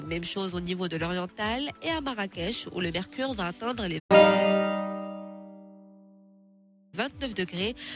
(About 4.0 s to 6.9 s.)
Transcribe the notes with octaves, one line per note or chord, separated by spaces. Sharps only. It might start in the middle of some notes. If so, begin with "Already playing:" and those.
G3 D#4 D#5 F5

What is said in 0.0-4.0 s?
Même chose au niveau de l'oriental et à Marrakech où le mercure va atteindre les